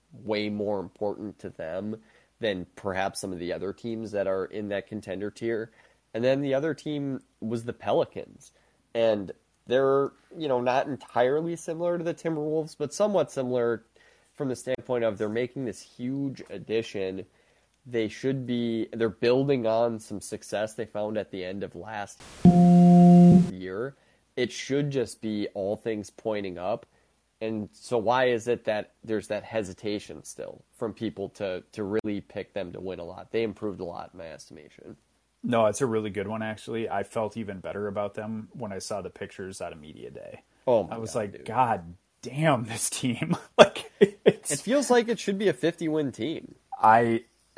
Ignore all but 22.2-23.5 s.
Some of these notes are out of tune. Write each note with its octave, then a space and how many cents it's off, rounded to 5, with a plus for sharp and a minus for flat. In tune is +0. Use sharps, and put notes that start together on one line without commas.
F3 +10